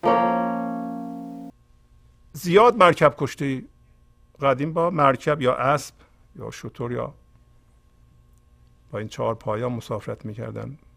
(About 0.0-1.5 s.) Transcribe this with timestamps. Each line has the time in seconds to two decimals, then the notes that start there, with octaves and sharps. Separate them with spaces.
0.03 F3 A#3 C#4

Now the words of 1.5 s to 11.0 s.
زیاد مرکب کشته قدیم با مرکب یا اسب یا شطور یا با این چهار پایا مسافرت می‌کردن.